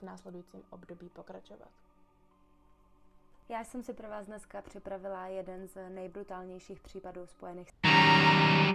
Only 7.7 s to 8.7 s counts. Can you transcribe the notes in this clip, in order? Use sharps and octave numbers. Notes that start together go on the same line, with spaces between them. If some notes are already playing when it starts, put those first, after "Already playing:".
D#3 F#3 G3 C#4 A#5